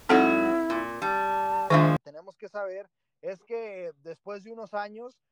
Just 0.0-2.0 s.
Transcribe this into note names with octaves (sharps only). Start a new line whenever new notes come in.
G#2 F#3 C4 E4 F#4 A4 F#5
A#2
G3 A5
A#2 D#3 F3 G#3 D4 E5